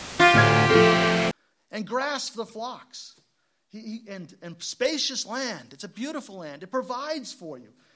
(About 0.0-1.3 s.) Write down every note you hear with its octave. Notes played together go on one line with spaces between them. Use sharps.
F4 G4
D2 A2 F6 G#6
F3 A3 C4 A4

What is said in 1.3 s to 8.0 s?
and grass for the flocks he, and, and spacious land. It's a beautiful land. It provides for you.